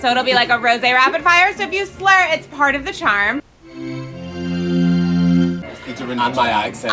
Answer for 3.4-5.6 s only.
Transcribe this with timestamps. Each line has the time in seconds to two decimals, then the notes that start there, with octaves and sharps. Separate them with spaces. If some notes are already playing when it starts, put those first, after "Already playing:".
3.59 C3 E4 C5 C#7
4.08 F2 F3 C4 F5 F6 G6